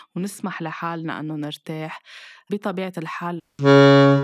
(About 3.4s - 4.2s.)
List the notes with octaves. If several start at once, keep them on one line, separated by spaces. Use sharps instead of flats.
C#3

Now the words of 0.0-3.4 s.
ونسمح لحالنا إنه نرتاح. بطبيعة الحال